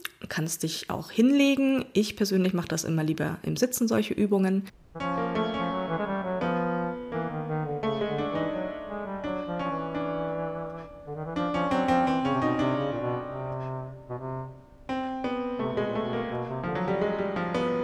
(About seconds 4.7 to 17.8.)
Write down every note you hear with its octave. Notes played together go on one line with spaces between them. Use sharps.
E3
F3 C#4
A#3
A3
F3 C#4
F#3
E3
G#3
G3
F#3
F3 B3
E3 A#3
D#3
D#3
D3
C#3 A3
G#3
D3
D4
E3 D#4
F#3
G#3
G3
F#3 D4
F3
F3 C#4
E3
D4
D3
D#3
E3
F3 D4
F3 C#4
F#3 C4
F3 C4
E3 C4
C#3 C#4
C3
B2 D#4
C3 D4
C#3
A#2
B2
C3
B2
C3
C4
B3
C3 A3
B2 G#3
A#2
B2 A3
A#3
B2
C3
D3 F3
F#3
D3 G3
G#3
G3
F3
B3